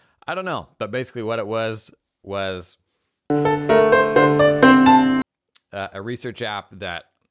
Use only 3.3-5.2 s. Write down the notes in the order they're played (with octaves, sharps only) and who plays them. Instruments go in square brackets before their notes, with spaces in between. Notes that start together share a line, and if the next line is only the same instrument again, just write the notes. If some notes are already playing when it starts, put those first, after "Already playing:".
Already playing: [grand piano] D3
[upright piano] A4
[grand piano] A3 [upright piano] A#4
[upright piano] C5
[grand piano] D3 [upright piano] C5
[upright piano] D5
[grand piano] C4 [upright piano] C5
[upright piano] A5